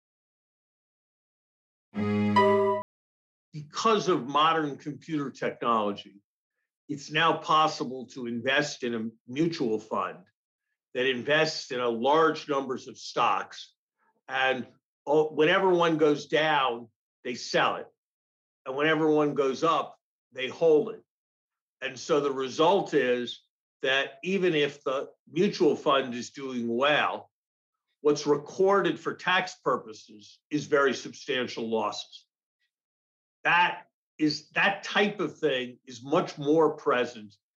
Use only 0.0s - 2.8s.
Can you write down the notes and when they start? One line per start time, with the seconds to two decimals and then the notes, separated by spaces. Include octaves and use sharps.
1.94 G#2 G#4
2.36 G4 D#5 B5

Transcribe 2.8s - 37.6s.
Because of modern computer technology, it's now possible to invest in a mutual fund that invests in a large numbers of stocks. And whenever one goes down, they sell it. And whenever one goes up, they hold it. And so the result is that even if the mutual fund is doing well, what's recorded for tax purposes is very substantial losses. That is that type of thing is much more present